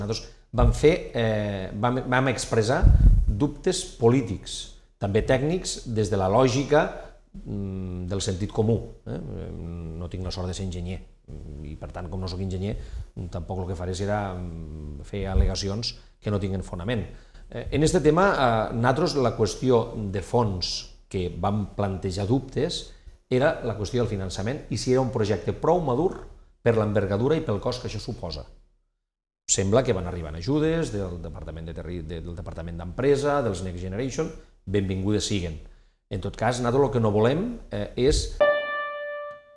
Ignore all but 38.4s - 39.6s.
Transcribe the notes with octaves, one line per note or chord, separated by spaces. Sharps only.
D5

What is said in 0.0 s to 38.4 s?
Nosaltres vam fer, eh, vam, vam expressar dubtes polítics, també tècnics, des de la lògica mm, del sentit comú. Eh? No tinc la sort de ser enginyer i per tant, com no sóc enginyer, tampoc el que faré serà mm, fer al·legacions que no tinguen fonament Eh, en aquest tema, eh, nosaltres la qüestió de fons que vam plantejar dubtes era la qüestió del finançament i si era un projecte prou madur per l'envergadura i pel cost que això suposa. Sembla que van arribant ajudes del Departament de del Departament d'Empresa, dels Next Generation, benvingudes siguen. En tot cas, nosaltres el que no volem eh, és